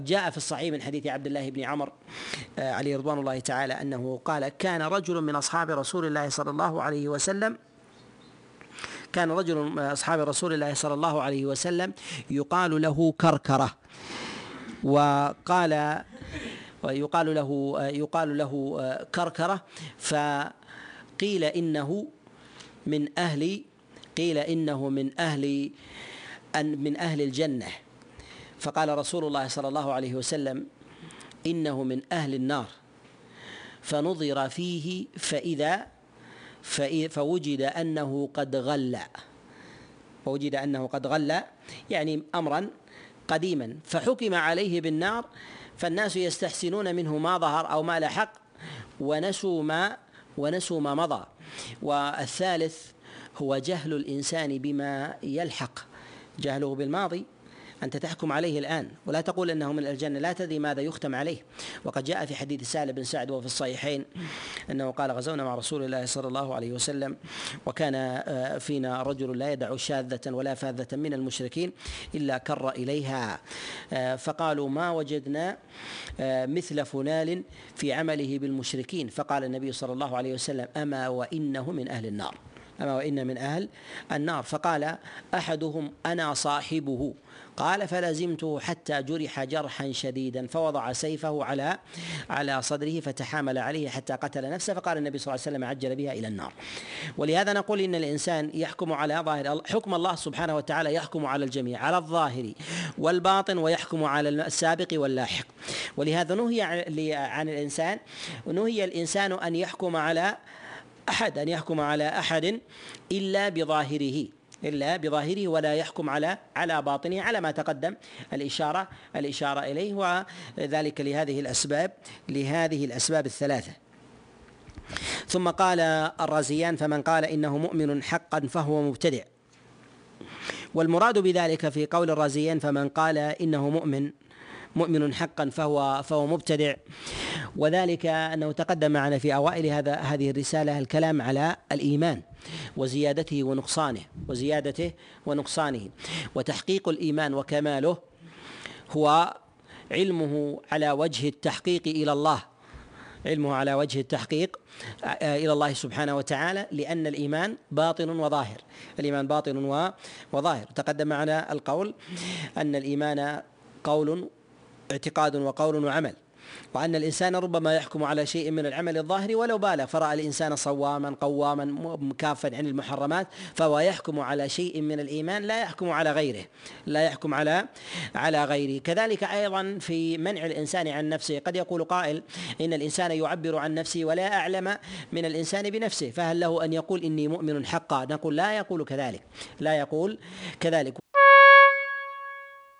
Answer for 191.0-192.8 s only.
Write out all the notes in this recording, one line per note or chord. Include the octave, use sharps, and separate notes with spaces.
C#5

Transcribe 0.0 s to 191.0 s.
جاء في الصحيح من حديث عبد الله بن عمر آه، عليه رضوان الله تعالى أنه قال كان رجل من أصحاب رسول الله صلى الله عليه وسلم كان رجل من أصحاب رسول الله صلى الله عليه وسلم يقال له كركرة. وقال ويقال له يقال له كركرة. فقيل إنه من أهل قيل إنه من أهل من أهل الجنة. فقال رسول الله صلى الله عليه وسلم إنه من أهل النار. فنظر فيه فإذا فوجد أنه قد غل. فوجد أنه قد غل يعني أمرا قديما. فحكم عليه بالنار فالناس يستحسنون منه ما ظهر أو ما لحق ونسوا ما ونسوا ما مضى. والثالث هو جهل الإنسان بما يلحق. جهله بالماضي أنت تحكم عليه الآن. ولا تقول أنه من الجنة. لا تدري ماذا يختم عليه. وقد جاء في حديث سالم بن سعد وفي الصحيحين أنه قال غزونا مع رسول الله صلى الله عليه وسلم وكان آه، فينا رجل لا يدع شاذة ولا فاذة من المشركين إلا كر إليها. آه، فقالوا ما وجدنا آه، مثل فلان في عمله بالمشركين. فقال النبي صلى الله عليه وسلم أما وإنه من أهل النار. أما وإن من أهل النار. فقال أحدهم أنا صاحبه. قال فلزمته حتى جرح جرحا شديدا فوضع سيفه على على صدره فتحامل عليه حتى قتل نفسه. فقال النبي صلى الله عليه وسلم عجل بها إلى النار. ولهذا نقول إن الإنسان يحكم على ظاهر حكم الله سبحانه وتعالى يحكم على الجميع على الظاهر والباطن ويحكم على السابق واللاحق. ولهذا نهي عن الإنسان نهي الإنسان أن يحكم على أحد أن يحكم على أحد إلا بظاهره إلا بظاهره ولا يحكم على على باطنه على ما تقدم الإشارة الإشارة إليه وذلك لهذه الأسباب لهذه الأسباب الثلاثة. ثم قال الرازيان فمن قال إنه مؤمن حقا فهو مبتدع. والمراد بذلك في قول الرازيين فمن قال إنه مؤمن مؤمن حقا فهو فهو مبتدع. وذلك أنه تقدم معنا في أوائل هذا هذه الرسالة الكلام على الإيمان وزيادته ونقصانه وزيادته ونقصانه. وتحقيق الإيمان وكماله هو علمه على وجه التحقيق إلى الله. علمه على وجه التحقيق آه، إلى الله سبحانه وتعالى لأن الإيمان باطن وظاهر. الإيمان باطن وظاهر. تقدم معنا القول أن الإيمان قول اعتقاد وقول وعمل. وأن الإنسان ربما يحكم على شيء من العمل الظاهري ولو بالغ فرأى الإنسان صواما قواما مكافأ عن المحرمات فهو يحكم على شيء من الإيمان لا يحكم على غيره. لا يحكم على على غيره. كذلك أيضا في منع الإنسان عن نفسه قد يقول قائل إن الإنسان يعبر عن نفسه ولا أعلم من الإنسان بنفسه. فهل له أن يقول إني مؤمن حقا؟ نقول لا يقول كذلك. لا يقول كذلك.